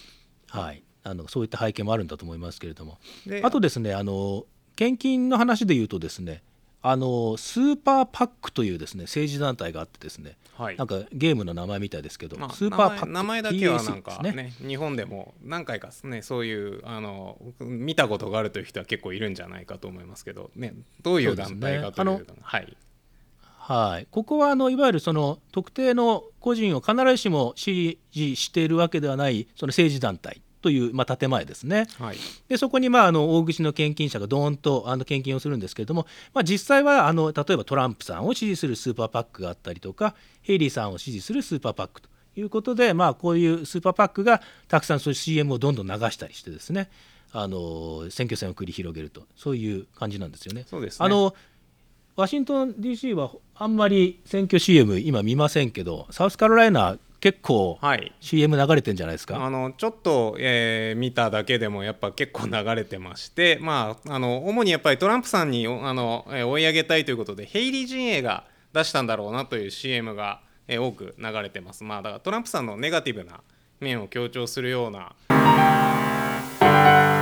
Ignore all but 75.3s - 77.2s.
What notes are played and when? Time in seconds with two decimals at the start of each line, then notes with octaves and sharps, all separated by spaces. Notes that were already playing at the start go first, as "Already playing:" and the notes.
Already playing: D2 C3 D#3
75.46 A#5
75.58 G5
76.61 G2 D3 F#5
76.73 G5
76.85 F#5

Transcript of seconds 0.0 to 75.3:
はい、あのそういった背景もあるんだと思いますけれども。であとですねあの献金の話で言うとですねあのスーパーパックというですね政治団体があってですね、はい。なんかゲームの名前みたいですけど、まあ、スーパーパック名前だけはなんかすね日本でも何回かねそういうあの見たことがあるという人は結構いるんじゃないかと思いますけど、ね、どういう団体かというね。はい。はい、ここはあのいわゆるその特定の個人を必ずしも支持しているわけではないその政治団体という、まあ、建前ですね。はいでそこにまああの大口の献金者がどーんとあの献金をするんですけれども、まあ、実際はあの例えばトランプさんを支持するスーパーパックがあったりとかヘイリーさんを支持するスーパーパックということで、まあ、こういうスーパーパックがたくさんそういう CM をどんどん流したりしてですね あの選挙戦を繰り広げるとそういう感じなんですよね。そうですねあの ワシントン DC はあんまり選挙 CM 今見ませんけどサウスカロライナ結構はい。CM 流れてんじゃないですか？あのちょっと、えー見ただけでもやっぱ結構流れてまして、まあ、あの主にやっぱりトランプさんにおあの、えー追い上げたいということでヘイリー陣営が出したんだろうなという CM が、えー多く流れてます、まあ、だからトランプさんのネガティブな 面を強調するような